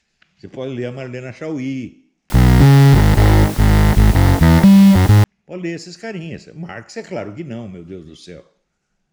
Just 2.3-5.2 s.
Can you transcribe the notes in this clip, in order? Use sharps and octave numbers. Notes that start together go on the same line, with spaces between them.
B1
C#3
G#1
G#1
G#1
G#1
F#1
E2
G3
F#2
G#2